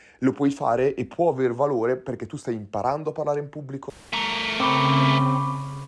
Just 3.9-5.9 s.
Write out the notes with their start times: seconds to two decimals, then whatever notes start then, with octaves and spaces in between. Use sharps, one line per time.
4.13 A3 A#4
4.60 C#3 C4 B5 C#6 D6